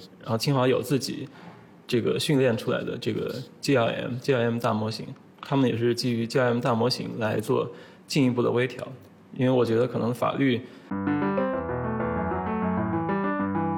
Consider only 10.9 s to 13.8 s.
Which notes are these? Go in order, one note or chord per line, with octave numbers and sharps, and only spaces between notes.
G2
D3
G3
C4
E2
B2
A3
E2
F#2
F#3
A3
F#2
A2
E3
G3
D4
G2
E3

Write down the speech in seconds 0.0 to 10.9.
然后清华有自己 这个训练出来的这个 GRM 大模型，他们也是基于 GRM 大模型来做 进一步的微调，因为我觉得可能法律